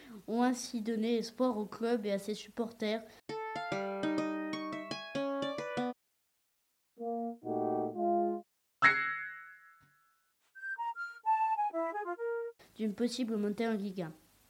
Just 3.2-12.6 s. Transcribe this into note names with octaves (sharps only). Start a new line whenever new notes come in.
A4
F5
G3
D#4
D#5
C#6
E5
G#5
C#4
D5
B4
B3
A#3
A#2 A3 D#4 F#4 G4
G#3 F4
E6 F#6 G#6 A#6 C7 C#7
G6
A#5
F6
A5
G#5
E4
G#4
F4
A#4